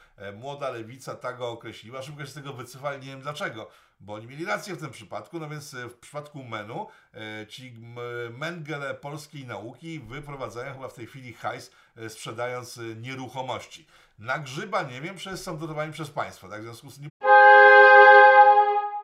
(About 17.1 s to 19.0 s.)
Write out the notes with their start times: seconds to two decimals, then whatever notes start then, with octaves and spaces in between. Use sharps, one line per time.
17.26 G#4 C5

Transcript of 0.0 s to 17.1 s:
E, Młoda lewica tak go określiła, szybko się z tego wycofali, nie wiem dlaczego, bo oni mieli rację w tym przypadku, no więc e, w przypadku menu e, ci Mengele polskiej nauki wyprowadzają chyba w tej chwili hajs, sprzedając nieruchomości. Na grzyba nie wiem, przecież są dotowani przez państwo, tak, w związku z tym nie